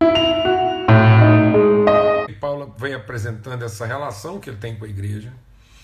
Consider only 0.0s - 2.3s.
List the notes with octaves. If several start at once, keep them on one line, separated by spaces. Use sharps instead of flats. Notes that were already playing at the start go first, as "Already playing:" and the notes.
E4
F7
F#4
A2
D#4
G#3
D#5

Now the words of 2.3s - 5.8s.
Paulo vem apresentando essa relação que ele tem com a igreja,